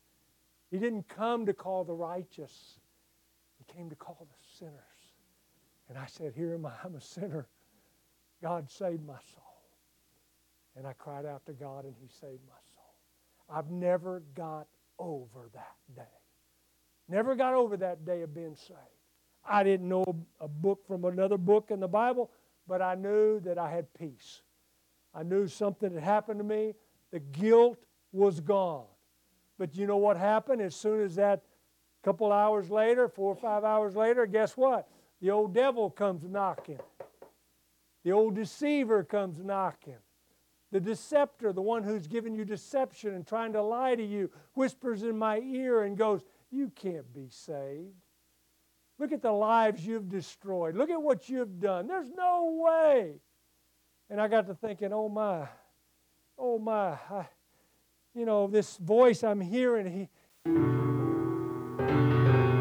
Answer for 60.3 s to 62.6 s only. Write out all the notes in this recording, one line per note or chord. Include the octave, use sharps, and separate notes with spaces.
E3
B2 D3
B2 D3
C3 E3
C3
B2 D3
B2
C3
B2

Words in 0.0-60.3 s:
He didn't come to call the righteous, He came to call the sinners. And I said, Here am I, I'm a sinner. God saved my soul. And I cried out to God, and He saved my soul. I've never got over that day. Never got over that day of being saved. I didn't know a book from another book in the Bible, but I knew that I had peace. I knew something had happened to me. The guilt was gone. But you know what happened? As soon as that couple hours later, four or five hours later, guess what? The old devil comes knocking. The old deceiver comes knocking. The deceptor, the one who's giving you deception and trying to lie to you, whispers in my ear and goes, you can't be saved. Look at the lives you've destroyed. Look at what you've done. There's no way. And I got to thinking, oh my, oh my. I, you know, this voice I'm hearing, he,